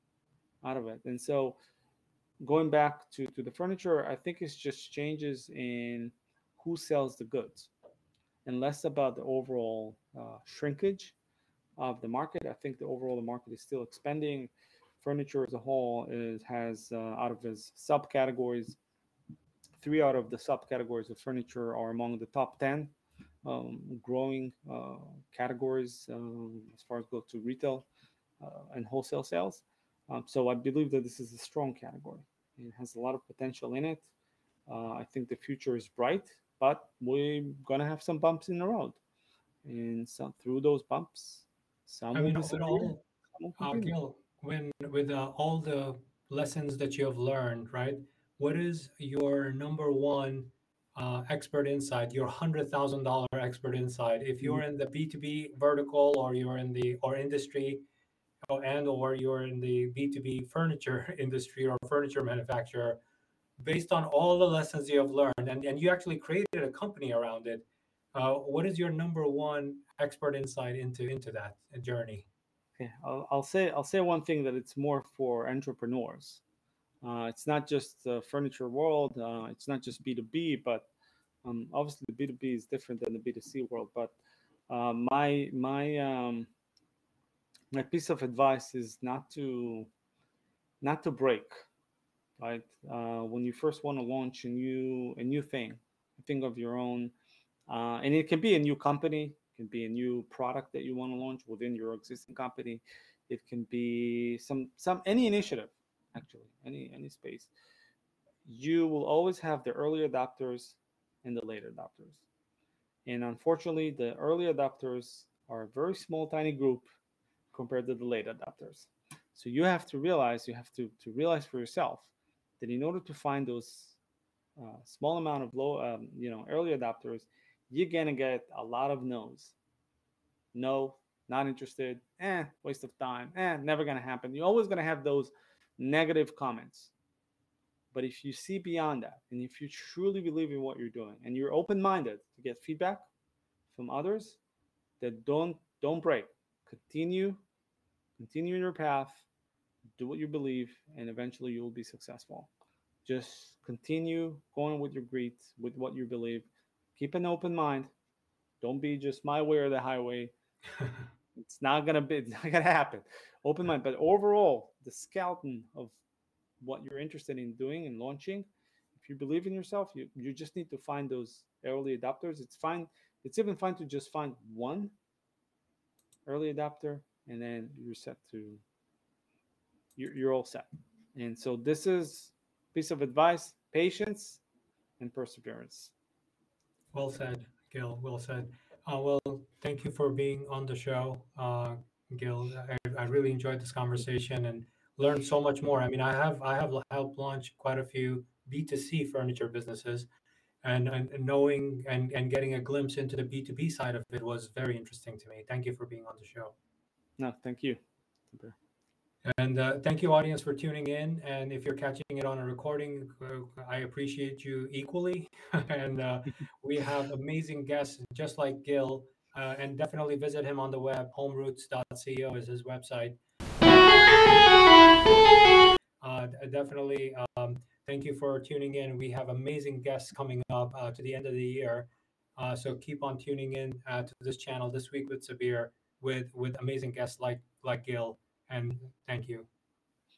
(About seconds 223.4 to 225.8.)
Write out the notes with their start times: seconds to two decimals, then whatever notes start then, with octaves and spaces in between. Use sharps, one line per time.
223.63 E4
223.67 F#4
223.88 G#4
224.07 A4
224.27 G#4
224.46 F#4
224.67 E4
225.06 A4
225.25 G#4
225.45 F#4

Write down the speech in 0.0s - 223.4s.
out of it. And so, going back to to the furniture, I think it's just changes in who sells the goods and less about the overall uh, shrinkage of the market. I think the overall the market is still expanding. Furniture as a whole is has uh, out of its subcategories, three out of the subcategories of furniture are among the top ten um, growing uh, categories um, as far as go to retail uh, and wholesale sales. Um, so I believe that this is a strong category. It has a lot of potential in it. Uh, I think the future is bright but we're gonna have some bumps in the road, and some through those bumps, some I mean, will all, uh, Gil, when with uh, all the lessons that you have learned, right? What is your number one uh, expert insight? Your hundred thousand dollar expert insight? If you're in the B two B vertical, or you're in the or industry, or, and or you're in the B two B furniture industry or furniture manufacturer based on all the lessons you have learned, and, and you actually created a company around it. Uh, what is your number one expert insight into into that journey? Okay, I'll, I'll say I'll say one thing that it's more for entrepreneurs. Uh, it's not just the furniture world. Uh, it's not just B two B, but um, obviously the B two B is different than the B two C world. But uh, my my um, my piece of advice is not to not to break right? Uh, when you first want to launch a new a new thing, think of your own, uh, and it can be a new company, can be a new product that you want to launch within your existing company. It can be some some any initiative, actually, any any space. You will always have the early adopters and the late adopters, and unfortunately, the early adopters are a very small, tiny group compared to the late adopters. So you have to realize, you have to, to realize for yourself that in order to find those uh, small amount of low, um, you know, early adopters, you're gonna get a lot of no's. No, not interested. Eh, waste of time. Eh, never gonna happen. You're always gonna have those negative comments. But if you see beyond that, and if you truly believe in what you're doing, and you're open-minded to get feedback from others, that don't don't break. Continue, continue in your path, do what you believe, and eventually you will be successful. Just continue going with your greed, with what you believe. Keep an open mind. Don't be just my way or the highway. it's not gonna be it's not gonna happen. Open mind. But overall, the skeleton of what you're interested in doing and launching, if you believe in yourself, you, you just need to find those early adopters. It's fine. It's even fine to just find one early adopter and then you're set to you're, you're all set. And so this is piece of advice, patience and perseverance. Well said, Gil. Well said. Uh, well, thank you for being on the show, uh, Gil. I, I really enjoyed this conversation and learned so much more. I mean, I have I have helped launch quite a few B2C furniture businesses, and, and knowing and, and getting a glimpse into the B2B side of it was very interesting to me. Thank you for being on the show. No, thank you. And uh, thank you, audience, for tuning in. And if you're catching it on a recording, uh, I appreciate you equally. and uh, we have amazing guests just like Gil. Uh, and definitely visit him on the web. Homeroots.co is his website.